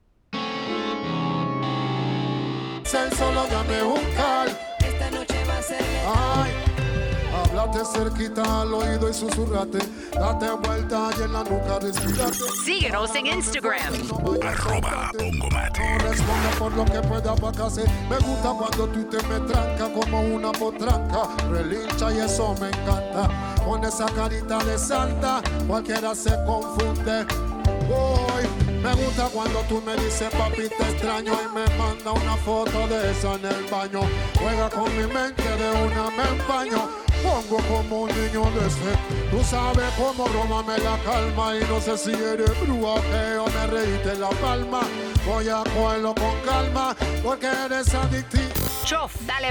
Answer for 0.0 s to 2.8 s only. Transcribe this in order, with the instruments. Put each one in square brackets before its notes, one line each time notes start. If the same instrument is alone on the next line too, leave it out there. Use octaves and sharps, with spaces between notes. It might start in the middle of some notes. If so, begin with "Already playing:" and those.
[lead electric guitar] A3 C4 [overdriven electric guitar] C#4
[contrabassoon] G#2 [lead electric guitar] A3 [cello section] F4 A4
[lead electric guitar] E2 [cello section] C3 F#3
[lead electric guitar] E4 G4
[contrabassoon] D2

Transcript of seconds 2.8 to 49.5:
sal, solo dame un cal Esta noche va a ser. Ay, habla Pégate cerquita al oído y susurrate. Date vuelta y en la nuca respirate. Síguenos en Instagram. Arroba Bongo Mate. No responda por lo que pueda pasarse. Me gusta cuando tú te me tranca como una potranca. Relincha y eso me encanta. Con esa carita de santa, cualquiera se confunde. Voy. Me gusta cuando tú me dices papi te extraño y me manda una foto de esa en el baño. Juega con mi mente de una me empaño. Pongo como un niño de sed. Tú sabes cómo broma me la calma y no sé si eres brúa o me reíste la palma. Voy a cogerlo con calma porque eres adictivo. Chof, dale